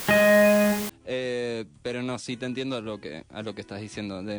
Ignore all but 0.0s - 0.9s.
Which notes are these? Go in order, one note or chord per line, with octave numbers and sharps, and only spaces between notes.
G#3 D#5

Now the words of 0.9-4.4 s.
Eh, pero no, sí te entiendo a lo que a lo que estás diciendo de